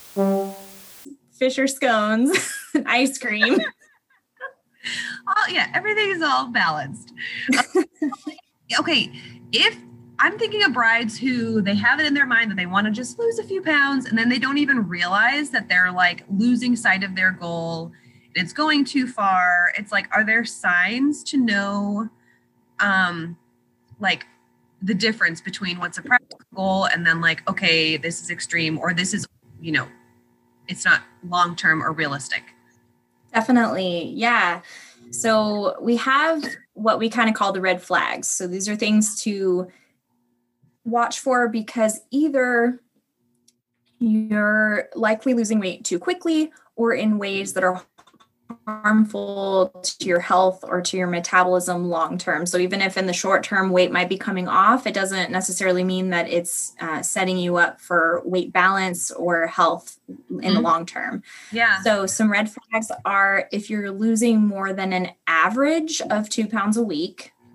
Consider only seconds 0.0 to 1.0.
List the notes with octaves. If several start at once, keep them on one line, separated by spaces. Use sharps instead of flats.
G3